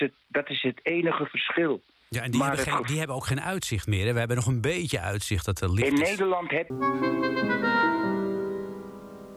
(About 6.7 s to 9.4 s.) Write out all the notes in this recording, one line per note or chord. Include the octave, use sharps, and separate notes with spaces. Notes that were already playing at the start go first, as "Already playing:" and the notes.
Already playing: C3
C#4 C#5
E4 C5
G#4 C5
C5
G#3
B4
B3 A#4
E4
G3